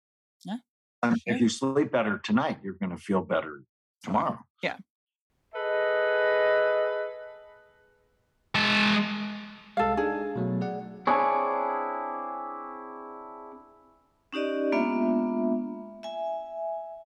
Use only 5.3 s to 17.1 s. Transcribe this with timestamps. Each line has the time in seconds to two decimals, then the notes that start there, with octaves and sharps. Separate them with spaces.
5.54 G#4 A4 B4 D#5
8.55 G#3 A5
9.77 C2 G#3 A4 F5
9.97 D4 D#4 G#4
10.36 B2 F#3 A3
10.61 G#4 D5 F#5
11.07 C4 D4 E4 G#4 C#5
14.33 C#4 D#4 G4 D5 D#5
14.72 G#3 A#3 B3 D4 F4 E5
16.03 E5 G#5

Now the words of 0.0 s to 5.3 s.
Yeah. Sure. If you sleep better tonight, you're going to feel better tomorrow. Yeah.